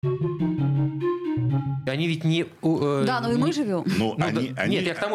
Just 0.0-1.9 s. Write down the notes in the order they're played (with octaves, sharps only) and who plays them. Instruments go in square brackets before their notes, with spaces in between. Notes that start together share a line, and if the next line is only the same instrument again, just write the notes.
[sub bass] C#3 [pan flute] F#4
[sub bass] D#3 [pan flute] F4
[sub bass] F3 [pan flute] D#4
[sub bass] C#3 [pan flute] C#4
[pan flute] D#4
F4
D#4
[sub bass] B2
[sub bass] C#3 [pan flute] C#4
[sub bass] C#3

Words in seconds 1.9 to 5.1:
они ведь не... Э, да, но и мы живем. Ну, ну, они, да, они, нет, я к тому,